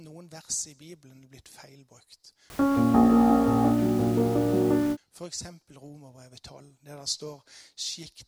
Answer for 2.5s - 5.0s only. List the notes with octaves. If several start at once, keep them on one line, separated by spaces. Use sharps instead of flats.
C#4
A#2
A#1
A#3
C#4
A#2
D4
F#3
A#2
A#3
D4
F#3
D4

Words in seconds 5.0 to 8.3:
F.eks. Romerbrevet 12, der det står 'Skikk